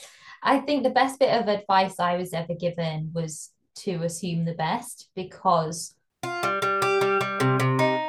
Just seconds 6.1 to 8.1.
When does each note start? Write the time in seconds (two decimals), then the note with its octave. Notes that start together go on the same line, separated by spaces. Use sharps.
6.23 F4
6.43 G3
6.62 G3
6.82 G4
7.01 G3
7.21 G3
7.40 C3
7.60 C3
7.79 D#4